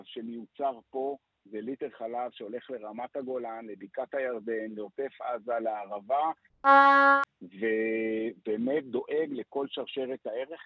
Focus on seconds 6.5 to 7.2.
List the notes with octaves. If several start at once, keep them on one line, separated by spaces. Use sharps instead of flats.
C#4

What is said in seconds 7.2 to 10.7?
ובאמת דואג לכל שרשרת הערך,